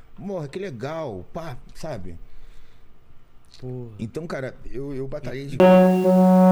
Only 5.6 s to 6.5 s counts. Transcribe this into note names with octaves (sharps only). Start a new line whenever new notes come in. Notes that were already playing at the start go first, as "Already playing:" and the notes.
Already playing: F#3
F#3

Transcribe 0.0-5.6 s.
Morra, que legal, pá, sabe? Porra. Então, cara, eu, eu batalhei demais.